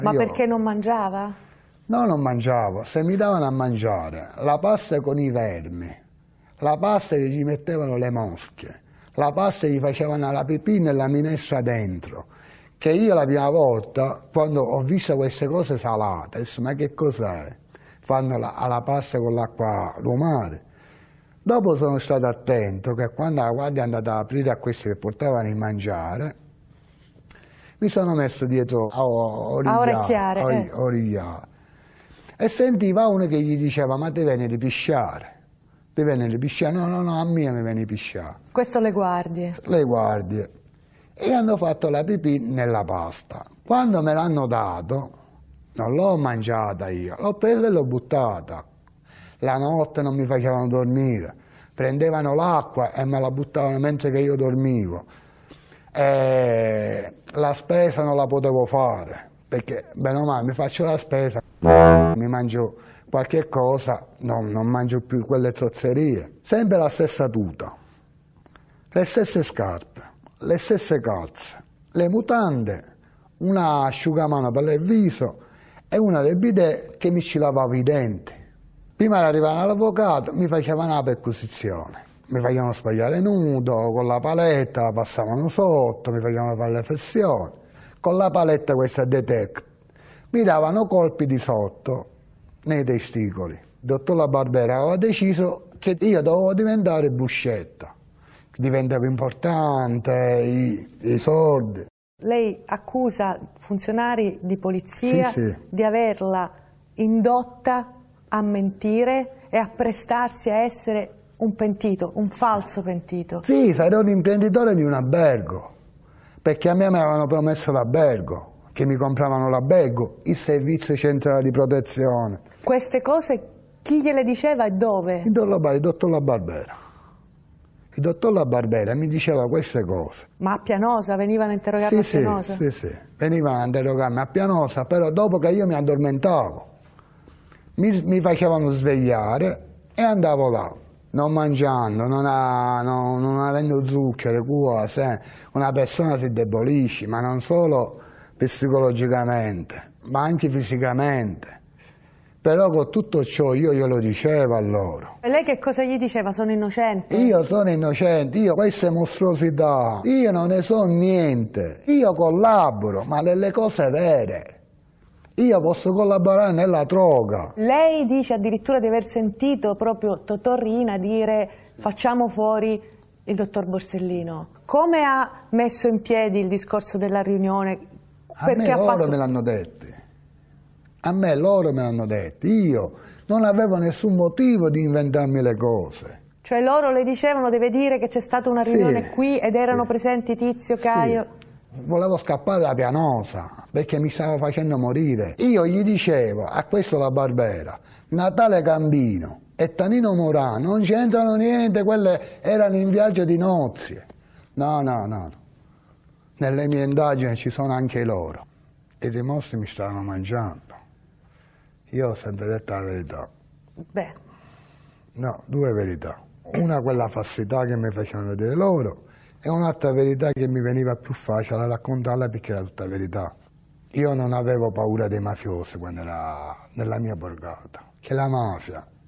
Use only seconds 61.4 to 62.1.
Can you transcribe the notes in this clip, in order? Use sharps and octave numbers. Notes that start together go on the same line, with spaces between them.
E2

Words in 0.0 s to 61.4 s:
Ma Io... perché non mangiava? No, non mangiavo. Se mi davano a mangiare la pasta con i vermi, la pasta che gli mettevano le mosche, la pasta che gli facevano la pipina e la minestra dentro, che io la prima volta, quando ho visto queste cose salate, ho ma che cos'è? Fanno la, alla pasta con l'acqua lumare. Dopo sono stato attento che quando la guardia è andata ad aprire a questi che portavano il mangiare, mi sono messo dietro a, a orecchiare. A eh. E sentiva uno che gli diceva, ma te vieni di pisciare. Ti viene pisciare? No, no, no, a me mi viene pisciare. Questo le guardie. Le guardie. E hanno fatto la pipì nella pasta. Quando me l'hanno dato, non l'ho mangiata io, l'ho presa e l'ho buttata. La notte non mi facevano dormire, prendevano l'acqua e me la buttavano mentre che io dormivo. E la spesa non la potevo fare, perché bene o male mi faccio la spesa,